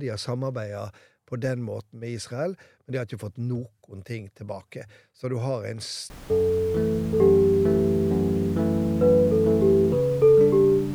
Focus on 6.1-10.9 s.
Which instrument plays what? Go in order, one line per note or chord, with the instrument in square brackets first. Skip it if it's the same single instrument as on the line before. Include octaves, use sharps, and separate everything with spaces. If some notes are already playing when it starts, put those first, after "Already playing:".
[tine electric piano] F#2 [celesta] A4
[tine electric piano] E3 A3
[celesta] A4
[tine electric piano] F#2 [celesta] G4
[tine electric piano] E3 A3
F#2
E3 A3
[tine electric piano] F#2 [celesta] B4
[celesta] A4
[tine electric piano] E3 A3
[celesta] G4
[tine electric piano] C#3 [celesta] B4
[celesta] A4
[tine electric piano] G3 D4
[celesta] G4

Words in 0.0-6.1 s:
De har samarbeida på den måten med Israel, men de har ikke fått noen ting tilbake. Så du har en